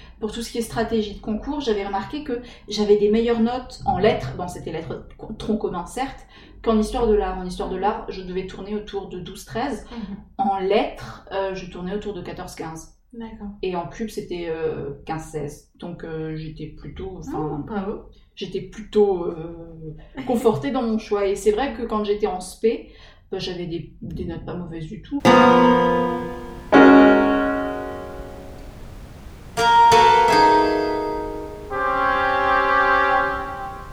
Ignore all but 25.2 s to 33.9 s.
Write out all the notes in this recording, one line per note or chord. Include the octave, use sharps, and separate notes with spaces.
F3 A#3 B3
G#3 C#4 F#4 A#4
A#3 A#4 A#5
A#3 F#4 A4 B4 F5 F#5
D#4 G#4 E5
C4 C#4 G4